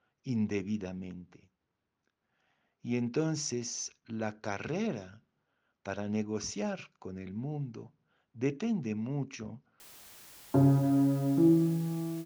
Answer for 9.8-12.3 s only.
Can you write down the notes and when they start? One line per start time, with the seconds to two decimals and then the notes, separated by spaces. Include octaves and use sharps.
10.54 C#3
11.37 E3